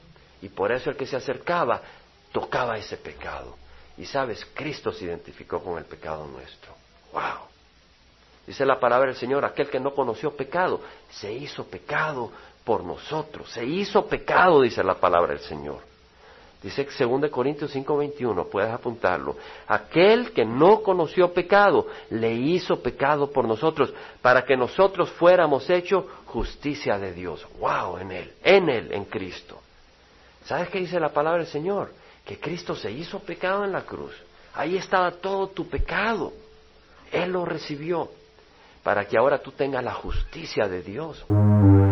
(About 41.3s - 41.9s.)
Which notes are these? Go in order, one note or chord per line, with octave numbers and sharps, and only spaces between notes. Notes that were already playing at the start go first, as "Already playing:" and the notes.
Already playing: G#2
G2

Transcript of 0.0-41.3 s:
Y por eso el que se acercaba tocaba ese pecado. Y sabes, Cristo se identificó con el pecado nuestro. ¡Wow! Dice la palabra del Señor, aquel que no conoció pecado, se hizo pecado por nosotros. Se hizo pecado, dice la palabra del Señor. Dice 2 Corintios 5:21, puedes apuntarlo. Aquel que no conoció pecado, le hizo pecado por nosotros, para que nosotros fuéramos hechos justicia de Dios. ¡Wow! En Él, en Él, en Cristo. ¿Sabes qué dice la palabra del Señor? Que Cristo se hizo pecado en la cruz. Ahí estaba todo tu pecado. Él lo recibió, para que ahora tú tengas la justicia de Dios.